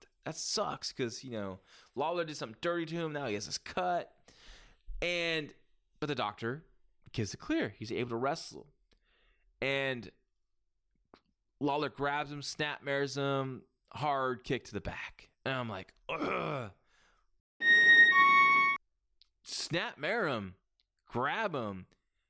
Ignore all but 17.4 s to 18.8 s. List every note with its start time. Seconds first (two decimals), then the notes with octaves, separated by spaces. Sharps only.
17.64 A#6
18.13 C#6